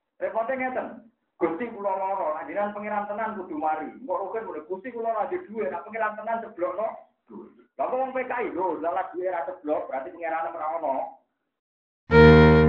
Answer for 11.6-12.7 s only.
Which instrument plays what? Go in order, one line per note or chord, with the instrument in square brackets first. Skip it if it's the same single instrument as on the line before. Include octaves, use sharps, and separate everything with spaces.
[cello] D#2 [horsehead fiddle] A#4